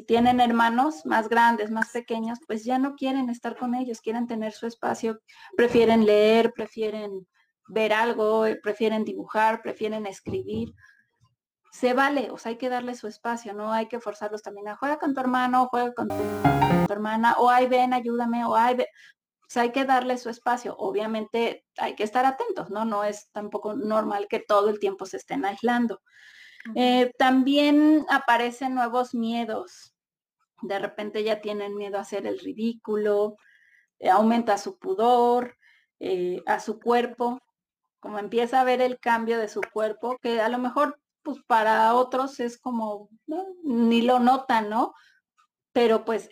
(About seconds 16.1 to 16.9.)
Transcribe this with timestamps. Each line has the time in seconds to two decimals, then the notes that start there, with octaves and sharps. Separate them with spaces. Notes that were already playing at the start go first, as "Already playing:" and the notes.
Already playing: G2 D#5 G5
16.19 G#3
16.44 C#2 F5 G#5
16.62 G5 A#5
16.70 F3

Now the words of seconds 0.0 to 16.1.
tienen hermanos más grandes, más pequeños, pues ya no quieren estar con ellos, quieren tener su espacio, prefieren leer, prefieren ver algo, prefieren dibujar, prefieren escribir. Se vale, o sea, hay que darle su espacio, no hay que forzarlos también a juega con tu hermano, juega con